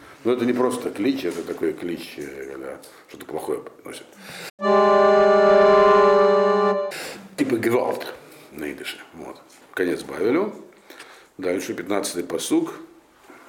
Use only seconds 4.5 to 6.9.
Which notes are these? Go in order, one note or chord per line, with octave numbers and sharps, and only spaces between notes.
G3 G#3 D5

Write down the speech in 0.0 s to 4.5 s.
Но это не просто клич, это такой клич, э, когда что-то плохое приносит.